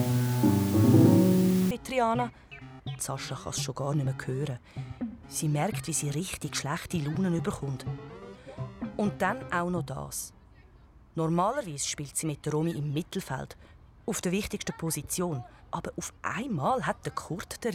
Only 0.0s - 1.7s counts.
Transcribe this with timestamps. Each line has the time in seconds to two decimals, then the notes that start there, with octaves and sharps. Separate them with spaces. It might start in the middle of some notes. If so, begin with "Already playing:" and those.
Already playing: B2
0.43 G2
0.74 A2
0.84 C3
0.94 E3
1.04 F#3